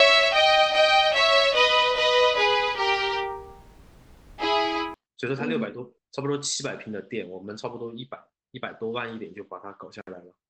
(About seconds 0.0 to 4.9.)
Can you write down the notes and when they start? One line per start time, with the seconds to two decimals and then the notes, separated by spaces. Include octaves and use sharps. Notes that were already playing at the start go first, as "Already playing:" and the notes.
Already playing: C#5 E5
0.33 D#5 G5
0.74 D#5 G5
1.14 C#5 E5
1.55 B4 D#5
1.96 B4 D#5
2.37 G#4 B4
2.77 G4 A#4
4.40 E4 G#4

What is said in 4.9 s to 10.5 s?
所以说他六百多，差不多七百平的店，我们差不多一百一百多万一点就把它搞下来了